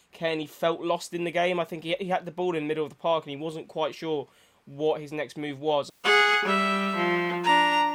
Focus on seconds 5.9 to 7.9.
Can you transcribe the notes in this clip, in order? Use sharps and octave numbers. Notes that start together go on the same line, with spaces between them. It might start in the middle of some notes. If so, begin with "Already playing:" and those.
G#4 F#5
G3 E5
F3
D4 A#5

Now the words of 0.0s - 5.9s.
Cairney felt lost in the game. I think he, he had the ball in the middle of the park and he wasn't quite sure what his next move was.